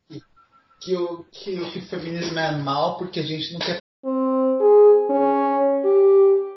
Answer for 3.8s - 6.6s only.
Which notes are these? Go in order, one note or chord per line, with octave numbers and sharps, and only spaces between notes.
C4
G#4
C#4
G4